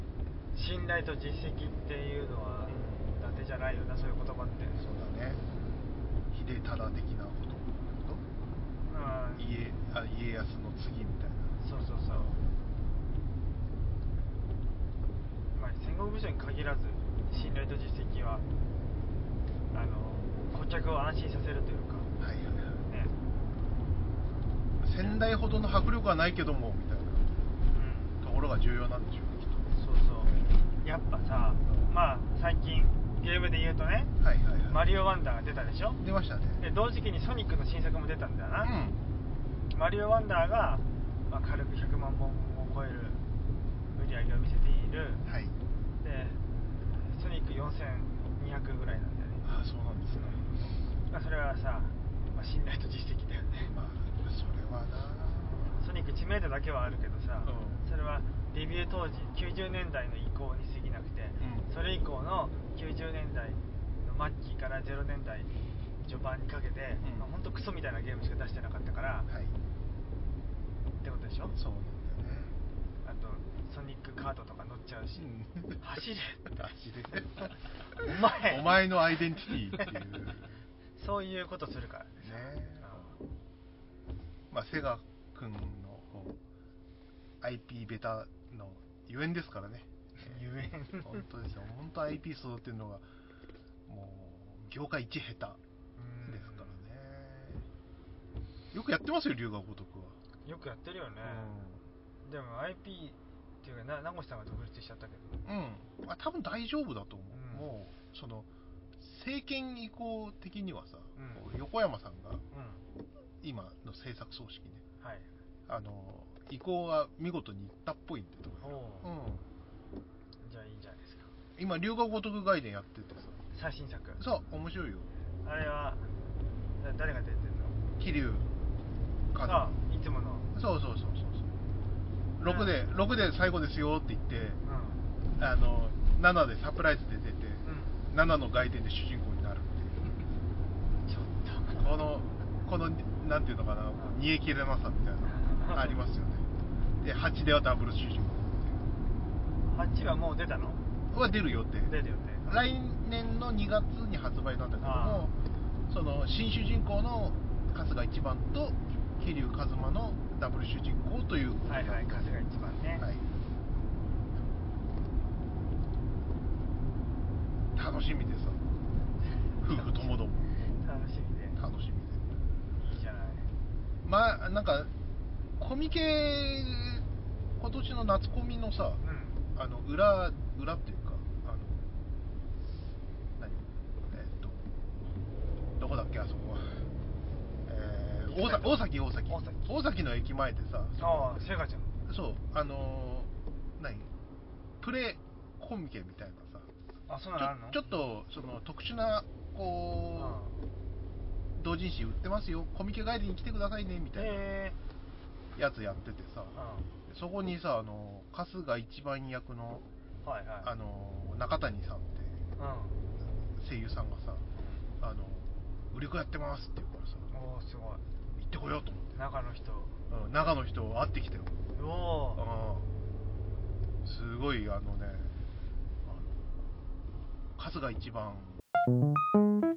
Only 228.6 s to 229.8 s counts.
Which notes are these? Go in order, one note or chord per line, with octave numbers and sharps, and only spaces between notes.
F5
B2
D3
D#6
G#3
E4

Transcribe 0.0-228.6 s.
信頼と実績っていうのはうん伊達じゃないよなそういう言葉って。そうだね。秀忠的なこと？とうん。家あ家康の次みたいな。そうそうそう。まあ戦国武将に限らず信頼と実績はあの顧客を安心させるというか。はいはいはい。ね。仙台ほどの迫力はないけどもみたいうん。なところが重要なんでしょうそうやっぱさまあ最近ゲームで言うとね。とはいはいはい。マリオワンダーが出たでしょ？出ましたね。で同時期にソニックの新作も出たんだような、ん。マリオワンダーが、まあ、軽く100万本を 超える売り上げを見せている。はい。で ソニック4200ぐらいなんだよね、ああそうなんですね。まあ、それはさ、まあ、信頼と実績だよね。まあそれはな。ソニック知名度だけはあるけどさ、うん。それは デビュー当時90年代の移行に過ぎなくて、うん。それ以降の90年代 の末期から0年代 序盤にかけて、うん。まあ、ほんとクソみたいなゲームしか出してなかったから、はい。ってことでしょ？そうなんだよね。あとソニックカートとか乗っちゃうし、うん。走れ。走れ。お前。お前のアイデンティティっていう。ねそういうことするからね。まあセガ君の IP ベタの ゆえんですからね。ゆえん。本当ですよ。本当 IP 育てるのが もう業界一下手うんですからね。よくやってますよ龍が如くは、よくやってるよね、でも IP っていうかな名越さんが独立しちゃったけど。うん、あ、多分大丈夫だと思う、うん。もうその政権移行的にはさ、うん。横山さんがうん。今の政策組織ね。はい。あの移行が見事にいったっぽいんでところ。おう。うん、じゃあいいじゃないですか。今龍が如く外伝やっててさ最新作。そう面白いよ。あれはだ誰が出てんの？桐生和あいつもの。そうそうそうそうそう。6で6で最後ですよって言って うん。あの 7でサプライズで出て うん。7の外伝で主人公になるっていう。ちょっとこのこのなんていうのかな煮え切れなさみたいな ありますよね。で8ではダブル主人公8はもう出たの？は出る予定。出る予定来 年の2月に発売なんだけども その新主人公の春日一番と桐生一馬のダブル主人公という。はいはい春日一番ね、はい。楽しみでさ夫婦ともども。楽しみで。楽しみでいいじゃない。まあなんかコミケ今年の夏コミのさうん。あの裏裏っていうかあの何えっとどこだっけあそこは。えー大崎大崎大崎。大崎。大崎の駅前でさ。ああセガちゃん。そうあのー何？プレコミケみたいなさ。あそんなの？ちょっとその特殊なこう同人誌売ってますよ。コミケ帰りに来てくださいねみたいなへやつやっててさ。えそこにさあの春日一番役のうんはいはい。あの中谷さんってう声優さんがさあの売り子やってますって言うからさんおおすごい行ってこようと思って中の人うん長野人会ってきたよ。おおうんすごいあのねあの春日一番